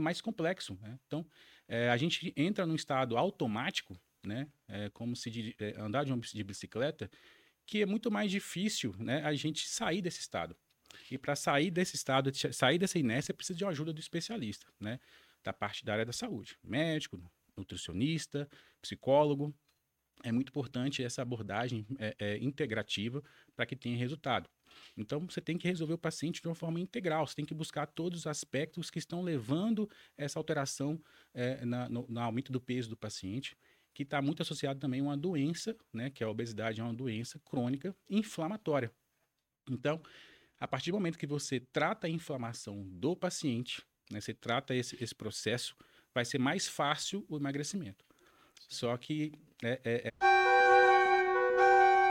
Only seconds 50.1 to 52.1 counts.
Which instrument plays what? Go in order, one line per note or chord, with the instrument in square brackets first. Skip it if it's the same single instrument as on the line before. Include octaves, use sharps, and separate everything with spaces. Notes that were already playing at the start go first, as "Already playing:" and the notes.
[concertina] F#4 [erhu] G5
[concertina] B4
F#4
F#5
F#4
B4
[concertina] F#4 [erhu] G5
[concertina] F#5